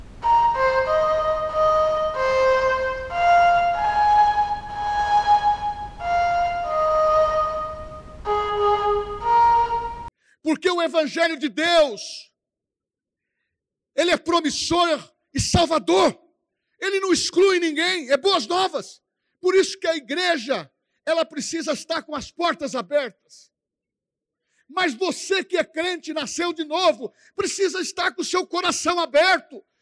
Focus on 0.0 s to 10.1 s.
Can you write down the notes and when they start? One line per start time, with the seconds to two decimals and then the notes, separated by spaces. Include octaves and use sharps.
0.23 A#5
0.56 C5
0.87 D#5
1.52 D#5
2.16 C5
3.13 F5
3.77 G#5
4.73 G#5
6.02 F5
6.66 D#5
8.26 G#4
8.58 G#4
9.23 A#4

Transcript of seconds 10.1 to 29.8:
Porque o evangelho de Deus, ele é promissor e salvador. Ele não exclui ninguém, é boas novas. Por isso que a igreja, ela precisa estar com as portas abertas. Mas você que é crente, nasceu de novo, precisa estar com o seu coração aberto.